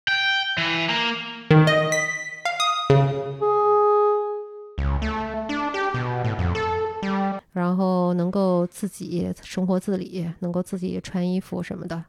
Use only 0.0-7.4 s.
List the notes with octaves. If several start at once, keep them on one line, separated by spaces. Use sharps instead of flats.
G5
E3
A#3
D#3
D#5
B6
F5
D#6
C#3
G#4
C#2
A3
D4
G4
B2
A2
F2
A4
G3